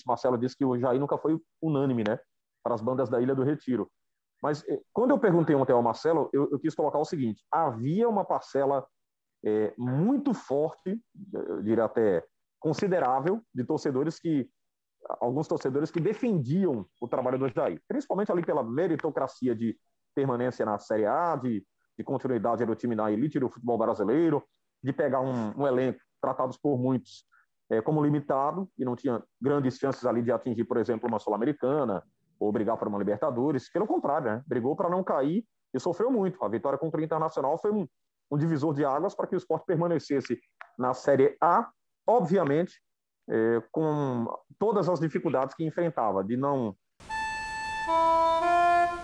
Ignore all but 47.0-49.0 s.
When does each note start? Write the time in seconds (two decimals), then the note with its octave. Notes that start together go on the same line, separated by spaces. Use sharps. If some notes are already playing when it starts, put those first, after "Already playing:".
47.10 A5
47.87 E4
48.41 F4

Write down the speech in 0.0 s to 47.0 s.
O Marcelo disse que o Jair nunca foi unânime, né, para as bandas da Ilha do Retiro. Mas eh, quando eu perguntei ontem ao Marcelo, eu, eu quis colocar o seguinte: havia uma parcela é, muito forte, eu diria até considerável, de torcedores que alguns torcedores que defendiam o trabalho do Jair, principalmente ali pela meritocracia de permanência na Série A, de, de continuidade do time na elite do futebol brasileiro, de pegar um, um elenco tratados por muitos é, como limitado e não tinha grandes chances ali de atingir, por exemplo, uma Sul-Americana ou brigar por uma Libertadores. Pelo contrário, né? brigou para não cair e sofreu muito. A vitória contra o Internacional foi um, um divisor de águas para que o esporte permanecesse na Série A, obviamente, é, com todas as dificuldades que enfrentava, de não